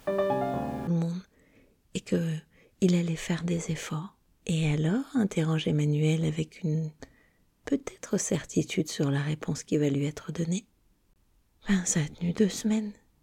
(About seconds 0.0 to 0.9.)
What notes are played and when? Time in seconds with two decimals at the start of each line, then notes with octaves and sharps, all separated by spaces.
0.07 G3 D5
0.18 D5
0.30 C3 G#5
0.41 F5
0.53 D2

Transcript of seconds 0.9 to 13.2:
le monde et que il allait faire des efforts. Et alors, interroge Emmanuel avec une peut-être certitude sur la réponse qui va lui être donnée. Ben, ça a tenu deux semaines.